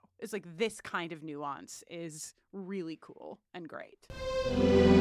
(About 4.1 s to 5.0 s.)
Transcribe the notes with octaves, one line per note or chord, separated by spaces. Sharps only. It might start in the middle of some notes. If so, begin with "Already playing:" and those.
Already playing: C5
F2 C3 G3 B3 B4